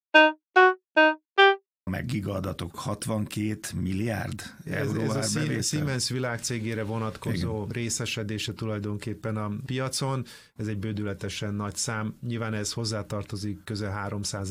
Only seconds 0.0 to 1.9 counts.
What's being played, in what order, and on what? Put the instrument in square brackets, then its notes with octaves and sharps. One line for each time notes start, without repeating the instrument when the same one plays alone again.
[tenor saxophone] D#4
F#4
D#4
G4